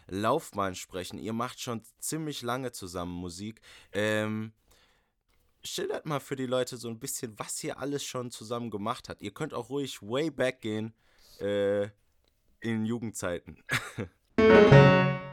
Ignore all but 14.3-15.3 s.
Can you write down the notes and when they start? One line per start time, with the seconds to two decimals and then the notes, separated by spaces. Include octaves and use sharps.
14.38 A3
14.50 F#3
14.55 G#3
14.67 G#3
14.72 C#3 F#3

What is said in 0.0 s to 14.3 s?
äh, Laufbahn sprechen. Ihr macht schon ziemlich lange zusammen Musik. Ähm, schildert mal für die Leute so ein bisschen, was ihr alles schon zusammen gemacht habt. Ihr könnt auch ruhig way back gehen äh, in Jugendzeiten.